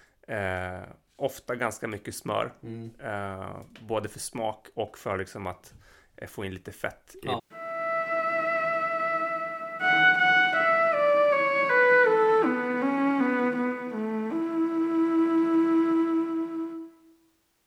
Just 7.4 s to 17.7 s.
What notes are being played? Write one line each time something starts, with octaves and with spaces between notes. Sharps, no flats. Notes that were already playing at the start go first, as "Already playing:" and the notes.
E5
F#5
F#5
E5
D5
C#5
B4
A4
B3
C#4
B3
B3
A3
E4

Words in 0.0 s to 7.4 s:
Eh, ofta ganska mycket smör, mm, eh, både för smak och för liksom att eh, få in lite fett i Ja.